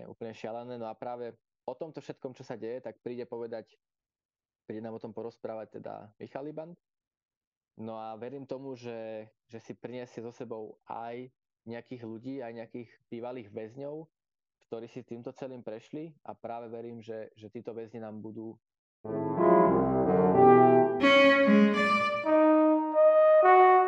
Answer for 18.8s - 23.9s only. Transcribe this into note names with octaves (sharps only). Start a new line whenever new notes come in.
G#1 A2
F3 F#3 G#3 C#4 E4 F4
C2
F#2 D3
B2 E3 A3 G4
C#4
G#3
D5
D#4
D#5
F#4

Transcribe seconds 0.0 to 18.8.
úplne šialené. No a práve o tomto všetkom, čo sa deje, tak príde povedať, príde nám o tom porozprávať teda Michal Iban. No a verím tomu, že, že si priniesie so sebou aj nejakých ľudí, aj nejakých bývalých väzňov, ktorí si týmto celým prešli a práve verím, že, že títo väzni nám budú